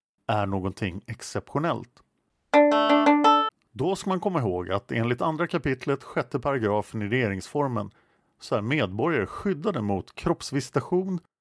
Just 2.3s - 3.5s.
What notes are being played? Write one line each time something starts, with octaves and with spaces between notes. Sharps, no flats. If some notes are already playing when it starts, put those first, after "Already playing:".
D4
A3
D4
D4
A4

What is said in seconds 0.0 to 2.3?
är någonting exceptionellt.